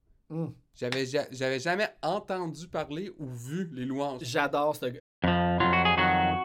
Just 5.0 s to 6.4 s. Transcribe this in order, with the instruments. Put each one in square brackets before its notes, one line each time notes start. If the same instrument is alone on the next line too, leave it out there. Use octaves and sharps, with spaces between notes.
[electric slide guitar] F2 F3
F2 D#3 F#3 F4
F#4
G#4
F2 D#3 F#3 F#4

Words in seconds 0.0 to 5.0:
Mm. J'avais, ja- j'avais jamais entendu parler ou vu les louanges. J'adore ce gars.